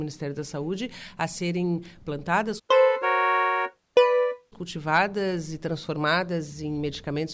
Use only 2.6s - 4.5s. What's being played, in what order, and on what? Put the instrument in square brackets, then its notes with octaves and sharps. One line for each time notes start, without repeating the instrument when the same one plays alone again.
[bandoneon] A4 B4 [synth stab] C5
[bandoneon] F#4 A#4 C#5
[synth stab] B4 [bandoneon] D5